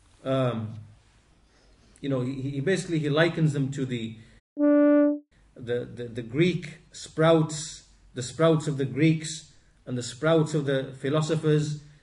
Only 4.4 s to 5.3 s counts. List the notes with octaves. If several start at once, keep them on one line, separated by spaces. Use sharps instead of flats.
D4